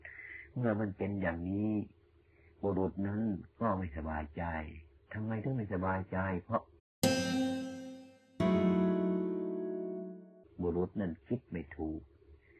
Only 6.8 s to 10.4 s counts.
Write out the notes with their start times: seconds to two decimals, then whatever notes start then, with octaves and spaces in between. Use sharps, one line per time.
7.03 C4
8.40 F#3 G#3 A3 D#4 E4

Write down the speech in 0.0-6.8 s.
เมื่อมันเป็นอย่างนี้บุรุษนั้นก็ไม่สบายใจทำไมถึงไม่สบายใจ เพราะ